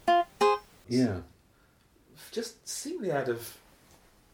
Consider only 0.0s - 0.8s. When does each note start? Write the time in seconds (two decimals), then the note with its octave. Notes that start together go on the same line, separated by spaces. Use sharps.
0.08 F4
0.41 G#4 C5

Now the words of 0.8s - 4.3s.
yeah. just seemingly out of